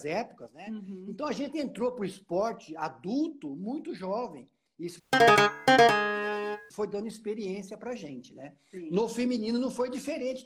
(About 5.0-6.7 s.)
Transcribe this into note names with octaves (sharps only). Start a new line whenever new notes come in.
C4
A#3
G#3
G#3
C4
A#3
G#3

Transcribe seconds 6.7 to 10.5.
foi dando experiência para a gente, né? Sim. No feminino não foi diferente